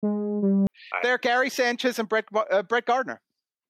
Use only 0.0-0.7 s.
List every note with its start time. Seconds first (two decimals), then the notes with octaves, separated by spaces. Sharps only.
0.03 G#3
0.42 G3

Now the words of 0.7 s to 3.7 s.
I- They're Gary Sanchez and Brett uh, Brett Gardner.